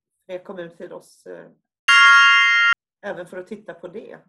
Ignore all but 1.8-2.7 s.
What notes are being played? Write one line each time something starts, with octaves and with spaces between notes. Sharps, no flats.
C#6 F6 G#6 A#6 C7 F7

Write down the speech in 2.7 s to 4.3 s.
även för att titta på det.